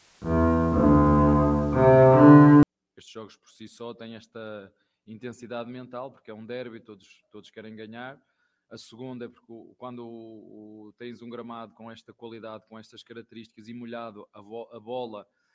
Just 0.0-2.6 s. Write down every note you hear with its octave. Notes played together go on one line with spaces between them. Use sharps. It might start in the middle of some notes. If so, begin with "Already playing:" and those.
E2
D2
C3
D3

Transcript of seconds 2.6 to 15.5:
estes jogos por si só têm esta intensidade mental, porque é um derby, todos, todos querem ganhar. A segunda é porque quando tens um gramado com esta qualidade, com estas características e molhado, a, a bola